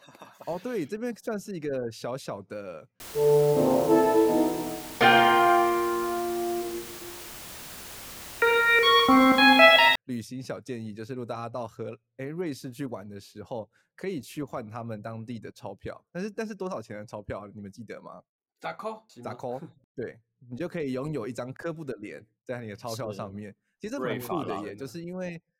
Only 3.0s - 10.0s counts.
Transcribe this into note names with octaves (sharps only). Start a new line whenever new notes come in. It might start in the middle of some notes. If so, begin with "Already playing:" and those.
D3 A4
E2 G2 A#2 D3 D#3 C4
E4 A4
B2 E3 B3 D#4
A#3 F4 G5
A#4
C#6
C4
G#5
E5
A#5